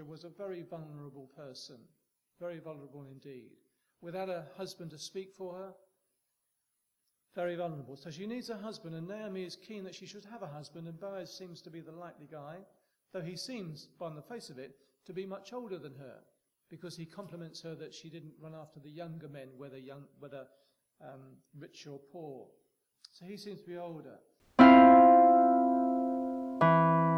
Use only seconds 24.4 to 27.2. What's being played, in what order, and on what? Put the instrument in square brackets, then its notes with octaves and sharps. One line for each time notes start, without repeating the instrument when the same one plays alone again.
[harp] C4 E4 F4 F5
E3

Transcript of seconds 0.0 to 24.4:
was a very vulnerable person. Very vulnerable indeed. Without a husband to speak for her, very vulnerable. So she needs a husband, and Naomi is keen that she should have a husband, and Boaz seems to be the likely guy, though he seems, on the face of it, to be much older than her, because he compliments her that she didn't run after the younger men, whether young, whether um, rich or poor. So he seems to be older.